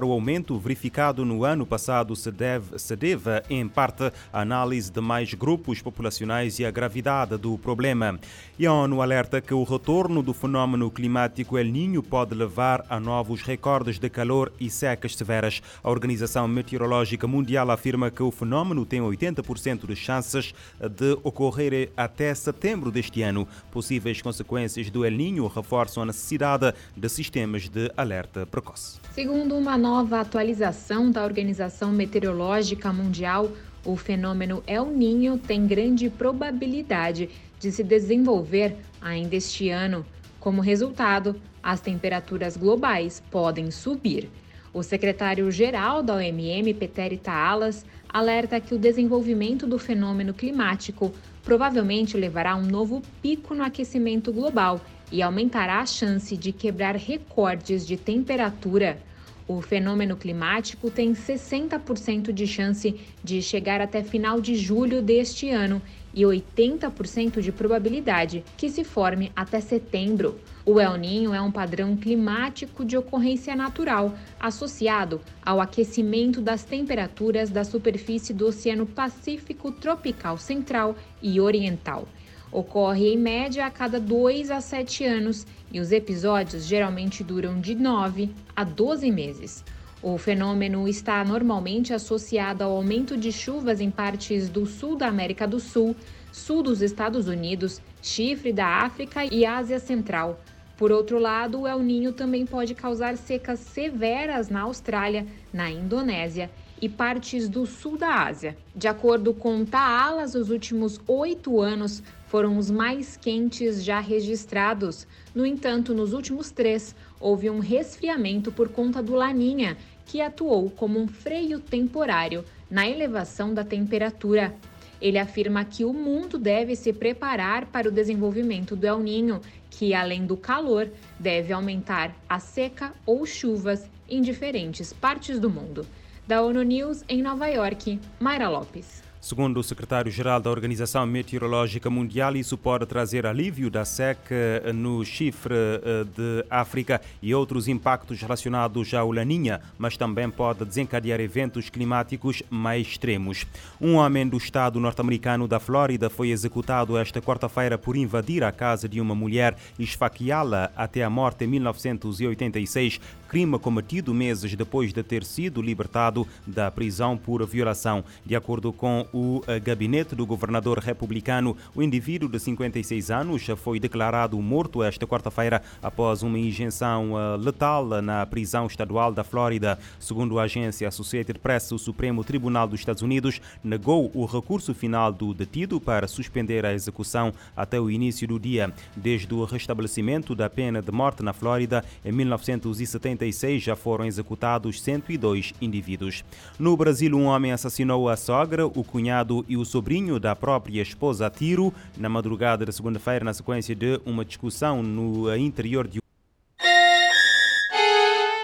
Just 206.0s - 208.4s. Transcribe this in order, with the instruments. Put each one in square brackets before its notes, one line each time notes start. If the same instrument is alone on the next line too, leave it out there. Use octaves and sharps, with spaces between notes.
[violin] F4 F5 [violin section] A#6
[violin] G#6 A6
[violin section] G#4 F#5 [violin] A4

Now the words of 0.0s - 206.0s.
o aumento verificado no ano passado se deve, se deve em parte, à análise de mais grupos populacionais e à gravidade do problema. E a ONU alerta que o retorno do fenômeno climático El Niño pode levar a novos recordes de calor e secas severas. A Organização Meteorológica Mundial afirma que o fenômeno tem 80% de chances de ocorrer até setembro deste ano. Possíveis consequências consequências do El Niño reforçam a necessidade de sistemas de alerta precoce. Segundo uma nova atualização da Organização Meteorológica Mundial, o fenômeno El Niño tem grande probabilidade de se desenvolver ainda este ano. Como resultado, as temperaturas globais podem subir. O secretário-geral da OMM, Peter Taalas, alerta que o desenvolvimento do fenômeno climático provavelmente levará a um novo pico no aquecimento global e aumentará a chance de quebrar recordes de temperatura. O fenômeno climático tem 60% de chance de chegar até final de julho deste ano e 80% de probabilidade que se forme até setembro. O El Ninho é um padrão climático de ocorrência natural associado ao aquecimento das temperaturas da superfície do Oceano Pacífico tropical central e oriental. Ocorre em média a cada 2 a 7 anos e os episódios geralmente duram de 9 a 12 meses. O fenômeno está normalmente associado ao aumento de chuvas em partes do sul da América do Sul, sul dos Estados Unidos, chifre da África e Ásia Central, por outro lado, o El Ninho também pode causar secas severas na Austrália, na Indonésia e partes do sul da Ásia. De acordo com Taalas, os últimos oito anos foram os mais quentes já registrados. No entanto, nos últimos três, houve um resfriamento por conta do Laninha, que atuou como um freio temporário na elevação da temperatura. Ele afirma que o mundo deve se preparar para o desenvolvimento do El Ninho, que, além do calor, deve aumentar a seca ou chuvas em diferentes partes do mundo. Da ONU News em Nova York, Mayra Lopes. Segundo o secretário-geral da Organização Meteorológica Mundial, isso pode trazer alívio da seca no chifre eh, de África e outros impactos relacionados ao Laninha, mas também pode desencadear eventos climáticos mais extremos. Um homem do estado norte-americano da Flórida foi executado esta quarta-feira por invadir a casa de uma mulher e esfaqueá-la até a morte em 1986, crime cometido meses depois de ter sido libertado da prisão por violação. De acordo com o eh, gabinete do governador republicano. O indivíduo de 56 anos foi declarado morto esta quarta-feira após uma injeção eh, letal na prisão estadual da Flórida. Segundo a agência Associated Press, o Supremo Tribunal dos Estados Unidos negou o recurso final do detido para suspender a execução até o início do dia. Desde o restabelecimento da pena de morte na Flórida em 1976 já foram executados 102 indivíduos. No Brasil, um homem assassinou a sogra, o cunhado cunhado e o sobrinho da própria esposa a tiro na madrugada da segunda-feira, na sequência de uma discussão no interior de